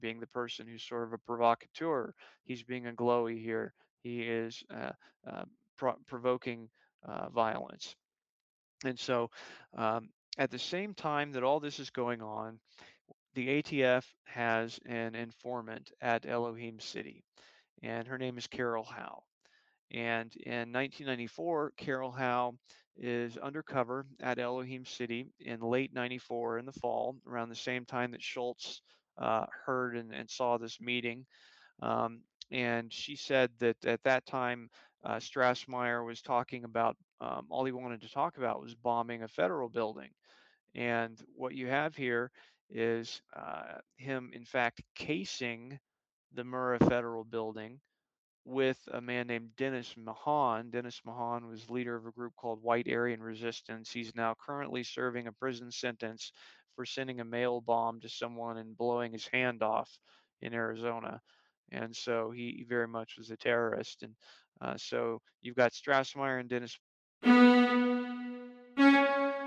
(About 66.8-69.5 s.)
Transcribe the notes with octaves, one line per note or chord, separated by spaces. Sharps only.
B3
C#4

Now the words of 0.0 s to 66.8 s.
being the person who's sort of a provocateur. He's being a glowy here. He is uh, uh, pro- provoking uh, violence. And so, um, at the same time that all this is going on, the ATF has an informant at Elohim City, and her name is Carol Howe. And in 1994, Carol Howe is undercover at Elohim City in late 94 in the fall, around the same time that Schultz uh, heard and, and, saw this meeting. Um, and she said that at that time, uh, Strassmeir was talking about um, all he wanted to talk about was bombing a federal building. And what you have here is uh, him, in fact, casing the Murrah Federal Building with a man named Dennis Mahon. Dennis Mahon was leader of a group called White Aryan Resistance. He's now currently serving a prison sentence for sending a mail bomb to someone and blowing his hand off in Arizona. And so he very much was a terrorist. And uh, so you've got Strassmeir and Dennis